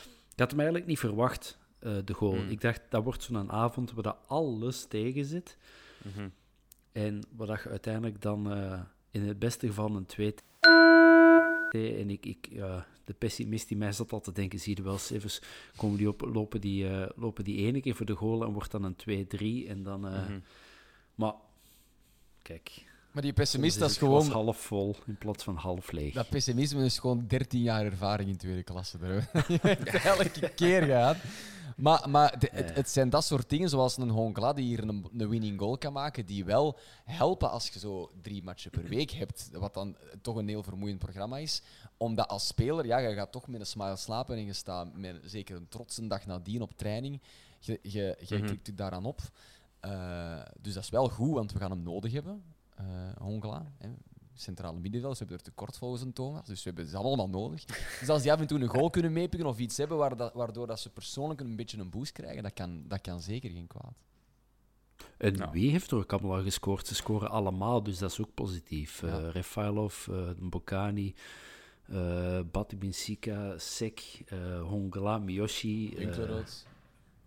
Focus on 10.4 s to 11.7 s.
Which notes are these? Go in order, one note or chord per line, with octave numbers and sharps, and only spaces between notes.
E4 F#6